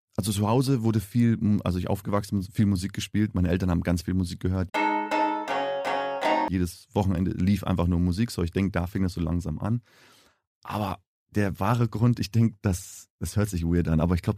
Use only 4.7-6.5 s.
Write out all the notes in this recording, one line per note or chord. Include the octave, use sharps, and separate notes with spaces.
G#3 D#4 A4
G#3 D#4 A4
C#3 F#3 C#4
C#3 F#3 C#4
C3 F#3 A3 D#4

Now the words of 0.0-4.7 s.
also zu Hause wurde viel, also ich aufgewachsen, viel Musik gespielt. Meine Eltern haben ganz viel Musik gehört.